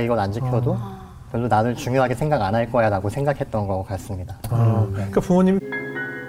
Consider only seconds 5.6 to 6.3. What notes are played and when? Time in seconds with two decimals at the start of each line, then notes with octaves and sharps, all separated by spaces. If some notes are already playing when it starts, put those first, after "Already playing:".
Already playing: C#3 G#3 C4 G#6 C7
5.72 G#6 C7
5.95 F#6 A#6